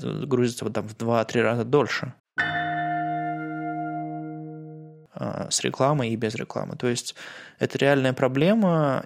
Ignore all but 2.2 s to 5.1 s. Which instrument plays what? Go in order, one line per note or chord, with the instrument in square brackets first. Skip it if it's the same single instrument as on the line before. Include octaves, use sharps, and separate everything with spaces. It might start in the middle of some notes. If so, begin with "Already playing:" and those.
[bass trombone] D#3 [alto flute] F5 [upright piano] F#6 A6